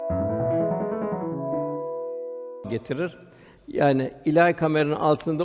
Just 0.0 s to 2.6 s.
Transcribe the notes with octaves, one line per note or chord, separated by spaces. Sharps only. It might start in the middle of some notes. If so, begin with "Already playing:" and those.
Already playing: C#4 E4 B4
F#2 A3
G#2
A2 E4 B4 D5
B2
E3 B3
G#3
F#3 D4 G#4 D5
G#3
A3 B3
G#3
F#3 F#4 C#5
E3
C#3 E4
D3 B4 E5